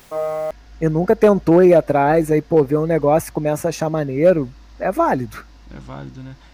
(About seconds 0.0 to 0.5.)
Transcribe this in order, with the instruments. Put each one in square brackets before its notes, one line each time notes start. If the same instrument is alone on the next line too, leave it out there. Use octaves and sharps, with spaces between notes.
[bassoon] D#3